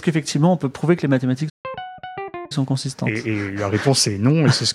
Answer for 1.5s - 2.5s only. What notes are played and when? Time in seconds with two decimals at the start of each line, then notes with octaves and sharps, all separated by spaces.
1.65 C5
1.78 F#5
2.03 F#5
2.18 G4
2.34 F4